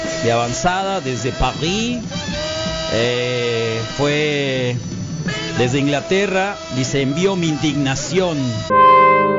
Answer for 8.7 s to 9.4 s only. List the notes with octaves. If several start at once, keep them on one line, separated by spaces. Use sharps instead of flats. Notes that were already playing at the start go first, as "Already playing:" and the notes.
Already playing: G#2 D#3 G3 C5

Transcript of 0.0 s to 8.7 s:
de avanzada, desde París, eh, fue desde Inglaterra, dice, envió mi indignación,